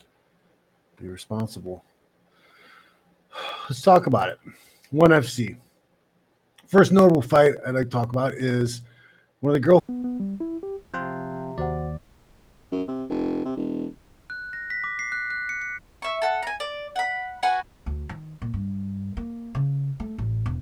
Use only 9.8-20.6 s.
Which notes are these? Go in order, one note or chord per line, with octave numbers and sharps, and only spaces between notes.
B3
B3
G3
E4
G4
C3 F3 C4 F4 C6 F#6 G6
D#2 F#4 C5 D5 F#5
F#2
C3
F1
C3
E1
F#6
A#6
B6
D6
C7
F#6
F#6
C#7
C#7
E5 C#6
A4 F#5
G#5 A#5
D5
F#5 B5
F#4 B4 F#5 G#5
D2
D#3
A#2
G2
A#3
C#3
A3
A1
E1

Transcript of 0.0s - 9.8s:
Be responsible. Let's talk about it. One FC. First notable fight I'd like to talk about is one of the girl